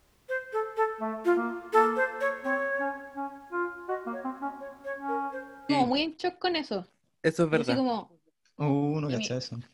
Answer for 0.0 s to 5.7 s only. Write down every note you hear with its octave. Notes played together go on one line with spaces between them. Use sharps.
C5
A4
A4
A3
F4
A#3
A#3 A4
C5
C#5
C4 C#5
C#4
C#4
F4
F#4 D#5
A#3
C#5
C4
C#4
C#5
C#5
C#4
A#4
C5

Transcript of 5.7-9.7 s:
como muy en shock con eso. eso es Y así verdad? como, Uh, no cacho eso.